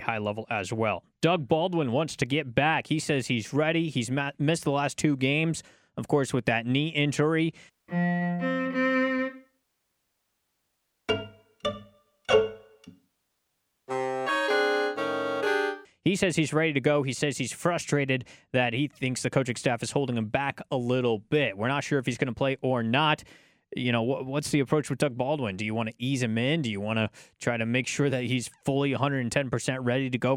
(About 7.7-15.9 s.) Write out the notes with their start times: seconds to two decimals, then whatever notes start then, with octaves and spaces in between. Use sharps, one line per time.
7.90 F3
8.40 C4
8.73 C4
11.09 E4 A#4
11.65 D5
12.29 A4 A#4 C5 C#5 E5 F#5
13.89 C3
14.26 D#4 C#5
14.48 C4 D4 G#4
14.96 A2 D#3 C#4
15.43 D4 G4 G#4